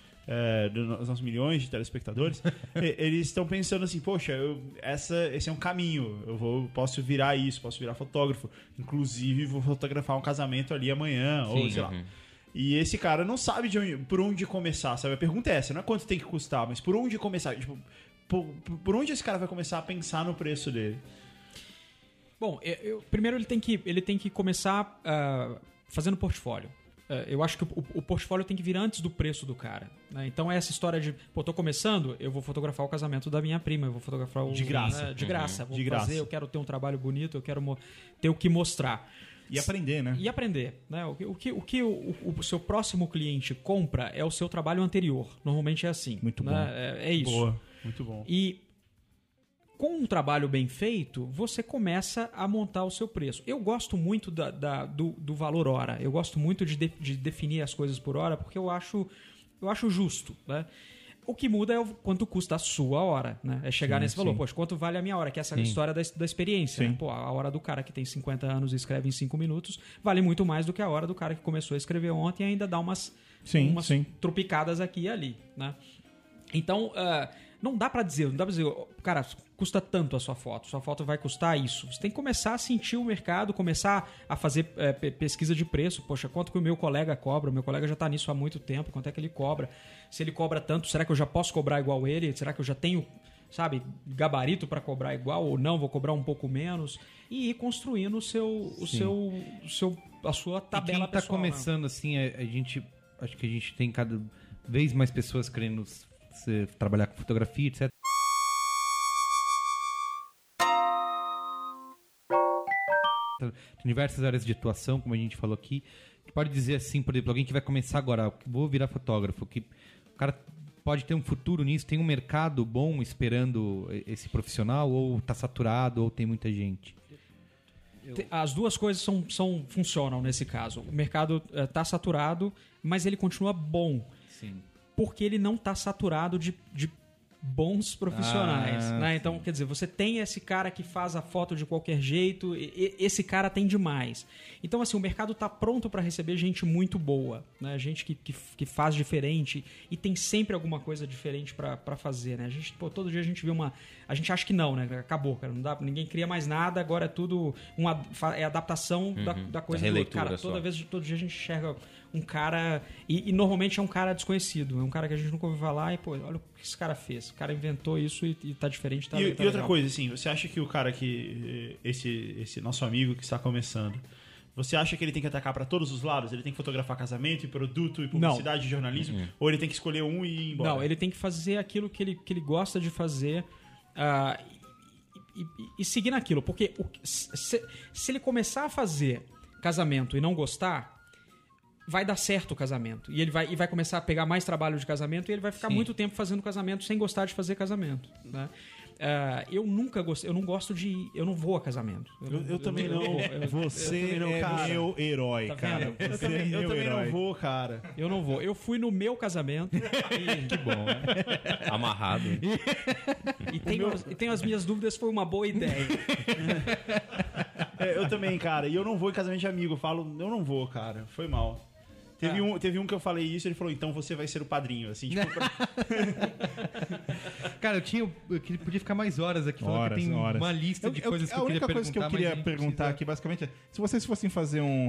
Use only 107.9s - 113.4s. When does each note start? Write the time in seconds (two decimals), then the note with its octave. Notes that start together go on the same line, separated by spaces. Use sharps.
108.05 C#6 D6
110.60 C4 F4 A#5 D#6
112.30 F4 C5 D5 G5 A#5 C#6
112.67 G5 B6
112.88 D5 A#5 G6
113.03 A#5 D6 G7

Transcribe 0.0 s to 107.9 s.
é, dos nossos milhões de telespectadores, eles estão pensando assim, poxa, eu- essa, esse é um caminho, eu vou, posso virar isso, posso virar fotógrafo, inclusive vou fotografar um casamento ali amanhã, ou Sim, sei lá. E esse cara não sabe de onde- por onde começar, sabe? A pergunta é essa, não é quanto tem que custar, mas por onde começar? Tipo, por, por onde esse cara vai começar a pensar no preço dele? Bom, eu- eu- primeiro ele tem que, ele tem que começar ah, fazendo portfólio. Ah, eu acho que o, o portfólio tem que vir antes do preço do cara. né? Então é essa história de, pô, tô começando, eu vou fotografar o casamento da minha prima, eu vou fotografar o. De graça. né, de graça. Vou De graça. fazer, eu quero ter um trabalho bonito, eu quero ter o que mostrar. E aprender, né? E aprender. Né? O que, o, que, o, que o- o seu próximo cliente compra é o seu trabalho anterior. Normalmente é assim. Muito né? bom. É, é isso. Boa, muito bom. E com um trabalho bem feito, você começa a montar o seu preço. Eu gosto muito da- da- do, do valor hora. Eu gosto muito de, de- de definir as coisas por hora, porque eu acho, eu acho justo. Né? O que muda é o quanto custa a sua hora. Né? É chegar Sim, nesse valor. sim. Poxa, quanto vale a minha hora? Que é essa história da, da experiência. Sim. Né? Pô, a hora do cara que tem 50 anos e escreve em 5 minutos vale muito mais do que a hora do cara que começou a escrever ontem e ainda dá umas, Sim, umas sim. trupicadas aqui e ali. Né? Então, ah, não dá pra dizer, não dá pra dizer, "Oh, cara, custa tanto a sua foto, sua foto vai custar isso. Você tem que começar a sentir o mercado, começar a fazer pe- pesquisa de preço. Poxa, quanto que o meu colega cobra? O meu colega já tá nisso há muito tempo, quanto é que ele cobra? Se ele cobra tanto, será que eu já posso cobrar igual ele? Será que eu já tenho, sabe, gabarito pra cobrar igual ou não? Vou cobrar um pouco menos? E ir construindo o seu, o seu, o seu, a sua E tabela quem tá pessoal, né? começando assim, a, a gente. Acho que a gente tem cada vez mais pessoas querendo se- trabalhar com fotografia, etc.